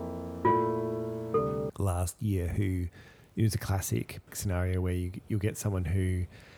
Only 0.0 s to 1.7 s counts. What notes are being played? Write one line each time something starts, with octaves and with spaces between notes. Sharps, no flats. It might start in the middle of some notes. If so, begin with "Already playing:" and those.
Already playing: F2 E3 A#3 E4
A#2 A3 E4 F4
D2 C3 G3 A4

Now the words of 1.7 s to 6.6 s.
last year who it was a classic scenario where you, you'll get someone who